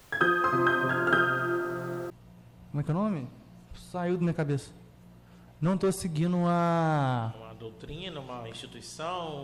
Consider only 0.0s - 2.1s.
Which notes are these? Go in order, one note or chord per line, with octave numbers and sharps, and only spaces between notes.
G#6
F3 D#6 G6
C6 D#6
C3
D#6 G6
C3
F6 G#6
F6
F3 D#6 G6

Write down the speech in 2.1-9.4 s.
Como é que é o nome? Saiu da minha cabeça. Não tô seguindo a. Uma doutrina, uma instituição.